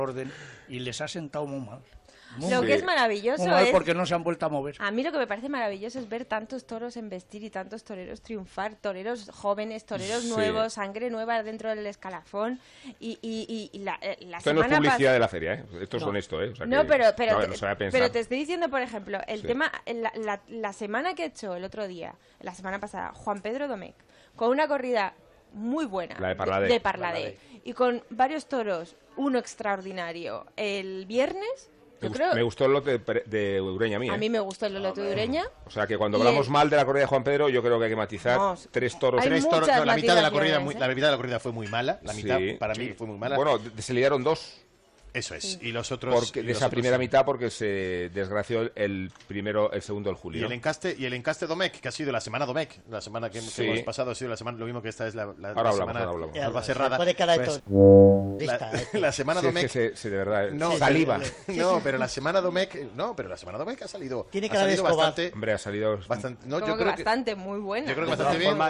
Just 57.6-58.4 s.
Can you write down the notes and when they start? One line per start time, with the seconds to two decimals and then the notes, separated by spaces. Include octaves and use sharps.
57.69 G2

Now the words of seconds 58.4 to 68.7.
la, la, semana sí, Domecq. Es que de verdad, no, saliva. no, pero la semana Domecq. No, pero la semana Domecq ha salido. Tiene que ha salido bastante. Hombre, ha salido. Bastante, no, yo creo bastante, muy buena. Yo creo que bastante bien.